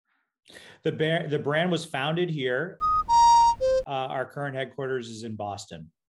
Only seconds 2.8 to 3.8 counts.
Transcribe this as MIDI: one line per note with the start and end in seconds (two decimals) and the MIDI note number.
2.81 3.01 87
3.08 3.50 82
3.61 3.78 72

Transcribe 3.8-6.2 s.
Uh, our current headquarters is in Boston.